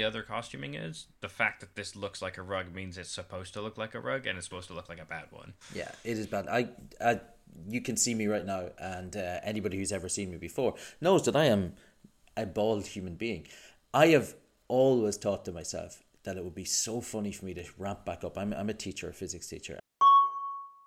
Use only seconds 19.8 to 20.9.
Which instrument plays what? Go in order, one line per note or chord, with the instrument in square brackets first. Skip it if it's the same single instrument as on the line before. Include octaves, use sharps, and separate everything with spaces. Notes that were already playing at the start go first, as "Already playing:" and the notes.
[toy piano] C#6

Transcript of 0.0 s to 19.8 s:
other costuming is the fact that this looks like a rug means it's supposed to look like a rug and it's supposed to look like a bad one Yeah, it is bad. I, I you can see me right now, and uh, anybody who's ever seen me before knows that I am a bald human being. I have always thought to myself, that it would be so funny for me to ramp back up. I'm, I'm a teacher, a physics teacher,